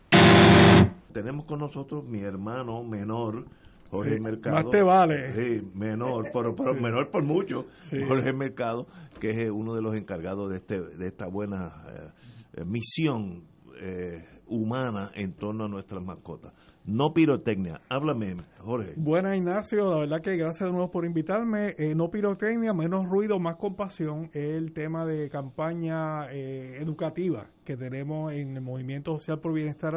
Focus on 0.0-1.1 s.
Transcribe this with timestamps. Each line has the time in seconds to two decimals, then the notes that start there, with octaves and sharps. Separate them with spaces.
0.14 F#2 A#2 E3 G3 F4